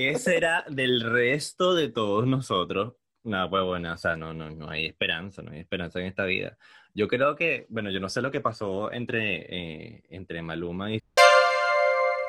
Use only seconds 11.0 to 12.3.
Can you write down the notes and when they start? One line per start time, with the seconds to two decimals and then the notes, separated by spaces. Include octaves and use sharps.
11.17 C5 D5 F5 C7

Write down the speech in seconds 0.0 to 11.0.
¿qué será del resto de todos nosotros? No, pues bueno, o sea, no, no, no hay esperanza, no hay esperanza en esta vida. Yo creo que, bueno, yo no sé lo que pasó entre, eh, entre Maluma y